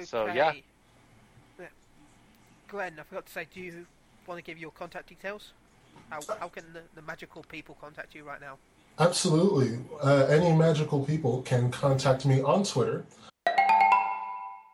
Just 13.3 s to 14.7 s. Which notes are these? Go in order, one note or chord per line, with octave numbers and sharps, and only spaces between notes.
F5
G5
A5
G5
B5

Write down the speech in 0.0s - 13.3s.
So, yeah. Yeah. Glenn, I forgot to say, do you want to give your contact details? How, how can the, the magical people contact you right now? Absolutely. Uh, any magical people can contact me on Twitter